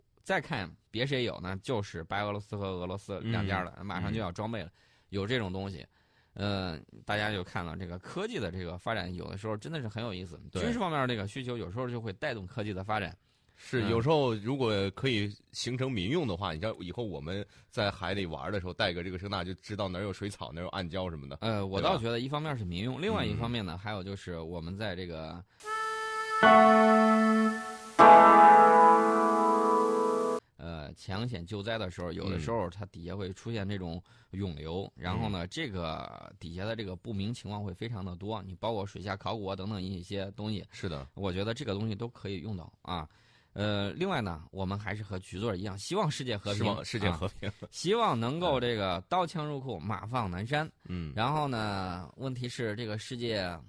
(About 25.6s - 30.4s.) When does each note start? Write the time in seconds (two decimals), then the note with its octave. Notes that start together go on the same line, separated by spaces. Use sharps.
25.66 A4
26.43 A3 F#5 C#6 F#6
27.99 E3 G#3 A3 B3